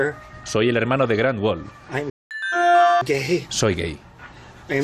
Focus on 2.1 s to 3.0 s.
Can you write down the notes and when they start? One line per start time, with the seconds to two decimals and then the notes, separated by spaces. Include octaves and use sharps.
2.31 A6
2.42 G6
2.53 F4 F6
2.66 F6
2.75 D6
2.80 E6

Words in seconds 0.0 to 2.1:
Soy el hermano de Grant Wall.